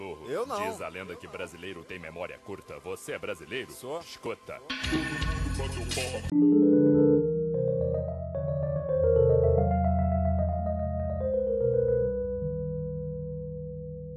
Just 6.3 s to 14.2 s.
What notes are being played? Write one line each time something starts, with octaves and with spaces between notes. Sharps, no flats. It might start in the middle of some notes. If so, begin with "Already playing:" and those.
F3 D4
G#4
G#3 A4
B4
D3 B4
B4
D2 A4
A#4
E3
G3
C3 C5
C#5
E2
D5
F3 D#5
E5
D2
D3 C#5
D5
D2
D5
D#3 C#5
C5
E2
A#4
C3 A4
D#5
E2
E5
F#3 F5
F5
E2
E5
C#3 E5
E5
E2
E5
F3 D#5
F5
E5
G#3
D#5
C3 D#5
C2 D#5
D5
G#3 C5
B4
C2
A#4
B2 A#4
B4
C2
B4
G3
F#2
D#3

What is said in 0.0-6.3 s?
Eu não. Diz a lenda que brasileiro tem memória curta. Você é brasileiro? Sou. Escuta.